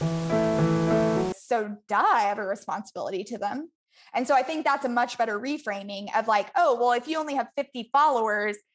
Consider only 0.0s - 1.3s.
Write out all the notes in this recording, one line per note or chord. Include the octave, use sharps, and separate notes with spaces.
E3
A3 E4
E3
A3 E4
F#3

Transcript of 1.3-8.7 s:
So, duh, I have a responsibility to them. And so I think that's a much better reframing of like, oh, well, if you only have 50 followers,